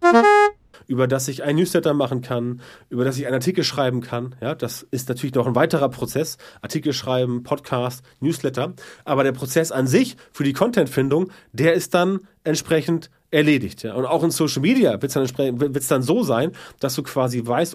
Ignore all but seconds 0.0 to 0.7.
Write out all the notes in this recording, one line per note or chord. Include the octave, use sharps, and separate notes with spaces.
F4
A#3
G#4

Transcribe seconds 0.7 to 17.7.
über das ich einen Newsletter machen kann, über das ich einen Artikel schreiben kann. Ja, das ist natürlich noch ein weiterer Prozess. Artikel schreiben, Podcast, Newsletter. Aber der Prozess an sich für die Contentfindung, der ist dann entsprechend erledigt. Ja. Und auch in Social Media wird es dann, dann so sein, dass du quasi weißt,